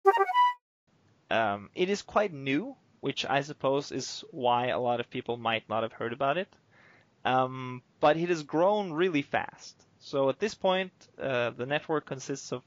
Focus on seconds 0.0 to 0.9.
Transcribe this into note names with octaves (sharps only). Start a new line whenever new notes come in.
G4
A#5
G4
F#5
B5